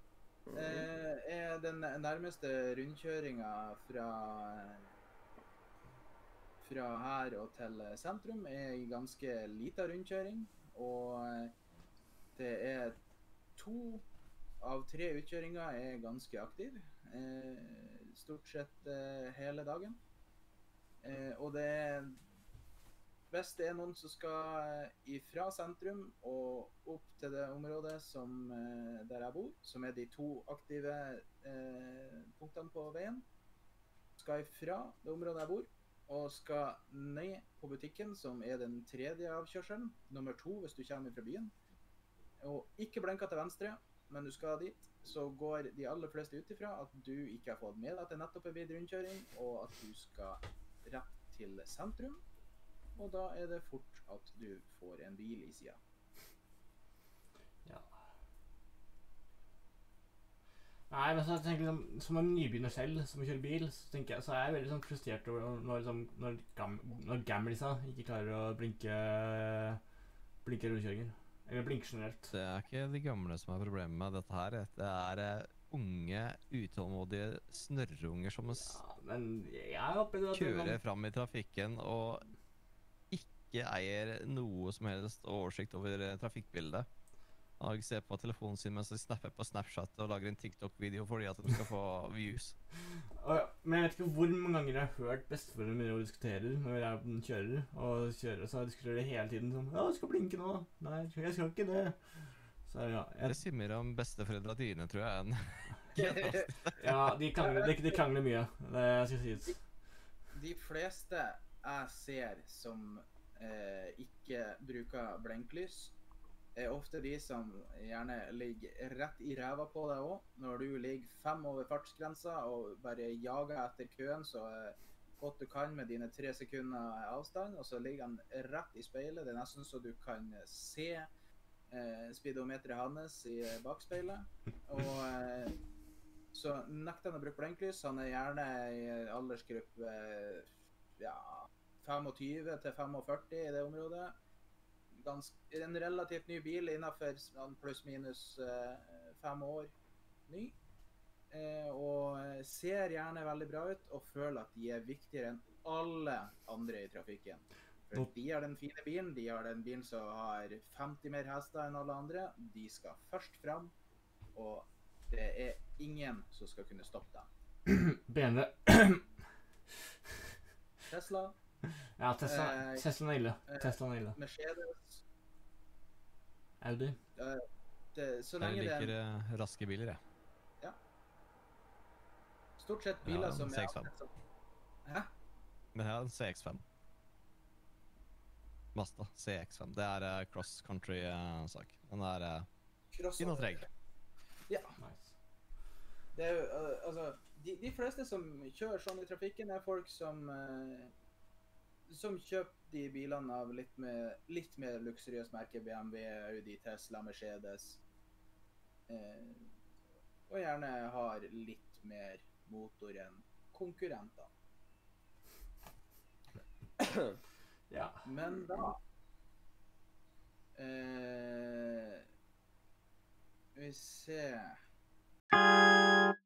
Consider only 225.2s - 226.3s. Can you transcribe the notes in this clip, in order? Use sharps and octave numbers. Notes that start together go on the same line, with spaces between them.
G3 F4 G#4 G#6